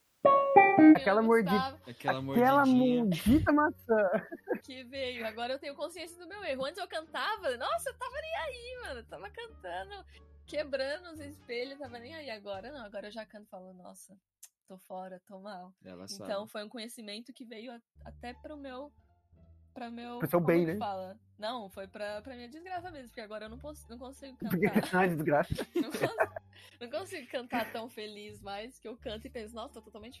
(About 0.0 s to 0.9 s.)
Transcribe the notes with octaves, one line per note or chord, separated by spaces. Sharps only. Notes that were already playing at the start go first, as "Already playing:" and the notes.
C#5
G4
D#4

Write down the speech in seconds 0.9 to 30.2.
Aquela mordi- aquela Aquela mordidinha. maldita maçã. que veio. Agora eu tenho consciência do meu erro. Antes eu cantava, nossa, eu tava nem aí, mano. Eu tava cantando, quebrando os espelhos, tava nem aí. Agora não, agora eu já canto e falo, nossa, tô fora, tô mal. Ela sabe. Então foi um conhecimento que veio a- até pro meu. Pra meu. Pro seu bem, né? Fala? Não, foi pra, pra minha desgraça mesmo, porque agora eu não, posso, não consigo cantar. ah, desgraça. não, consigo, não consigo cantar tão feliz mais que eu canto e penso, nossa, tô totalmente